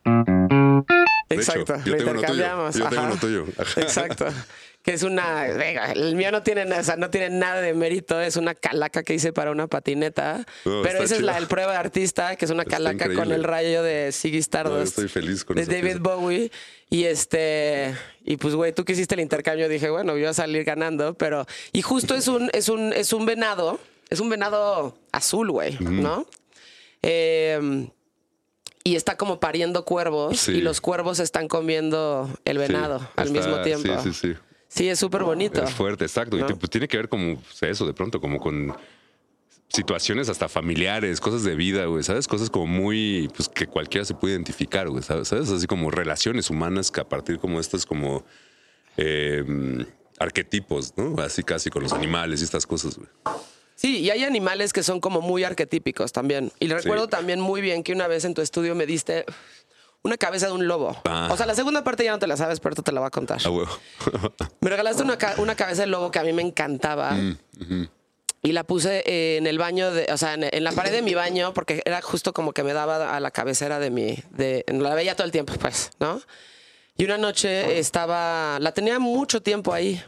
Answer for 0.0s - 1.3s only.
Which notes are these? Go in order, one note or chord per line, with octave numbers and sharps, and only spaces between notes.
A#2
F#2
C#3
F4
A5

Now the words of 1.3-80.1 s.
de Exacto, hecho. Yo lo tengo uno tuyo. intercambiamos. Yo tengo uno tuyo. Ajá. Exacto. Que es una. venga, el mío no tiene, nada- o sea, no tiene nada de mérito. Es una calaca que hice para una patineta. No, pero esa es la del prueba de artista, que es una Está calaca con el rayo de Ziggy Stardust. No, yo estoy feliz con De David pieza. Bowie. Y este. Y pues, güey, tú que hiciste el intercambio, dije, bueno, voy a salir ganando. Pero. Y justo es un, es un, es un venado. Es un venado azul, güey, ¿no? Eh, y está como pariendo cuervos Sí. y los cuervos están comiendo el venado Sí, al está- mismo tiempo. Sí, sí, sí. Sí, es súper bonito. Es fuerte, exacto. ¿No? Y te- pues, tiene que ver como pues, eso, de pronto, como con situaciones hasta familiares, cosas de vida, güey, ¿sabes? Cosas como muy, pues que cualquiera se puede identificar, güey, ¿sabes? Así como relaciones humanas que a partir como estos como eh, arquetipos, ¿no? Así casi con los animales y estas cosas, güey. Sí, y hay animales que son como muy arquetípicos también. Y recuerdo también muy bien que una vez en tu estudio me diste una cabeza de un lobo. Ah. O sea, la segunda parte ya no te la sabes, pero te la voy a contar. Ah. Me regalaste una, una cabeza de lobo que a mí me encantaba. Mm, Y la puse en el baño, de, o sea, en, en la pared de mi baño, porque era justo como que me daba a la cabecera de mi. De, la veía todo el tiempo, pues, ¿no? Y una noche estaba. La tenía mucho tiempo ahí.